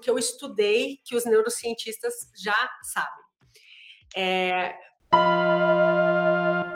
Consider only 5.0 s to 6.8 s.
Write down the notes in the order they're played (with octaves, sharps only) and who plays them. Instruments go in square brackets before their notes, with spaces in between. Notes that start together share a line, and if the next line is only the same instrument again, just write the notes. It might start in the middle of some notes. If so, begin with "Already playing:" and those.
[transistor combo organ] F3 F4 [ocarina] D#5 [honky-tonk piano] B5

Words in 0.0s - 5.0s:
que eu estudei que os neurocientistas já sabem. É,